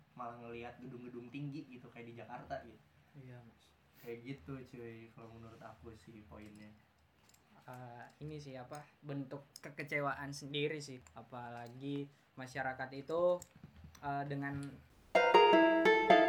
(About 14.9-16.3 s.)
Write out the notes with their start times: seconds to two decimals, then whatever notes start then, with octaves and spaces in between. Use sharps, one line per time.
15.15 B4 C5 F5 A#5
15.34 G#4 A#4 A#5
15.53 E4
15.85 A4
16.10 D#4 E4 A4 F5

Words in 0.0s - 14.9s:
malah ngelihat gedung-gedung tinggi gitu kayak di Jakarta gitu. Iya mas. Kayak gitu cuy kalau menurut aku sih poinnya. Eh, ini sih apa bentuk kekecewaan sendiri sih. Apalagi masyarakat itu eh, dengan